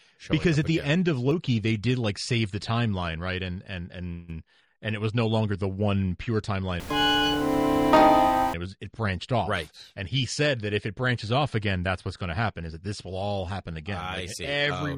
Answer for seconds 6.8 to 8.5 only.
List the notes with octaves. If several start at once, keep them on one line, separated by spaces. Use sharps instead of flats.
D3 G#5 C6 F#6
C4 E4
D#4 G5 A5 D#6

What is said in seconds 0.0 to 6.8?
because at the again. end of Loki they did like save the timeline, right? And and and and it was no longer the one pure timeline.